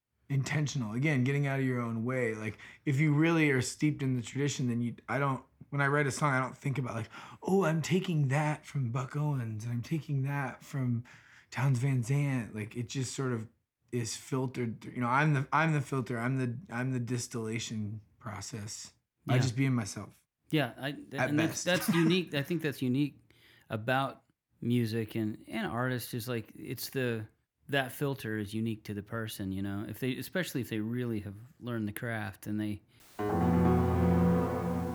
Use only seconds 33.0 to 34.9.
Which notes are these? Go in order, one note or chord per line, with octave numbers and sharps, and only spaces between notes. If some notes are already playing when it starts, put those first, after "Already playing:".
G#2
F2 A2 F3 B3
B2
B2
B2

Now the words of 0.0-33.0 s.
intentional. Again, getting out of your own way. Like if you really are steeped in the tradition, then you I don't when I write a song, I don't think about like, oh, I'm taking that from Buck Owens and I'm taking that from Townes Van Zandt. Like it just sort of is filtered through, you know, I'm the I'm the filter. I'm the I'm the distillation process. I Yeah. just being myself. Yeah, I, At and that's, that's unique. I think that's unique about music and and artists is like it's the that filter is unique to the person. You know, if they especially if they really have learned the craft and they